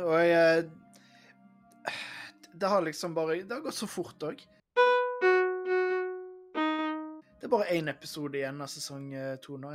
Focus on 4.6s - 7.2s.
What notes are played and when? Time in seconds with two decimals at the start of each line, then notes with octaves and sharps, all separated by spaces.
4.77 B4
5.22 F#4
5.66 F#4
6.55 D#4